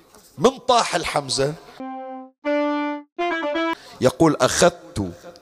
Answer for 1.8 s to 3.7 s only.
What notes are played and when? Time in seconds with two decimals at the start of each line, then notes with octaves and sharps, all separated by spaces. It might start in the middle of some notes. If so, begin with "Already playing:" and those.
Already playing: C4
2.45 D4
3.19 F4
3.31 E4
3.42 D4
3.54 E4